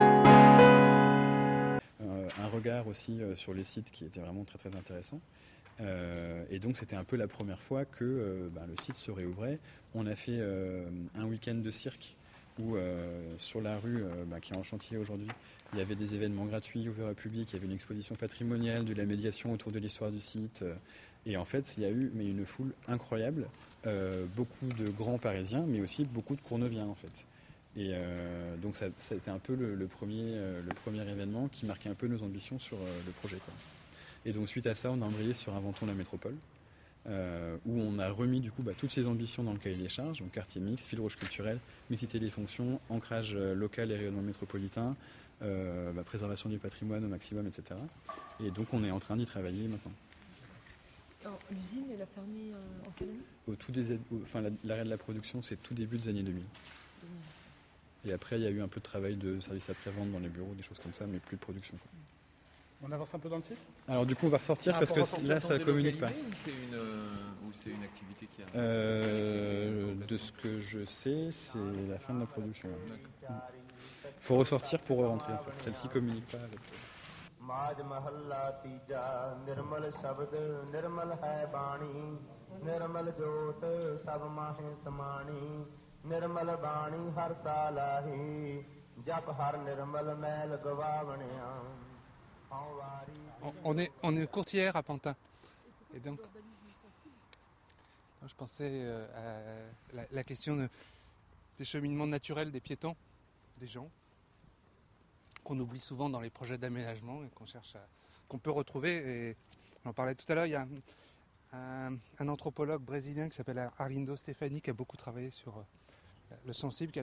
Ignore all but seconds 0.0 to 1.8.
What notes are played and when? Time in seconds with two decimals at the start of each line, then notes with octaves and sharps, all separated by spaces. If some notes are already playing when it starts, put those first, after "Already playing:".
Already playing: C#3 G#3 B3 F#4 G#4
0.25 C#3 G#3 B3 G#4
0.59 B4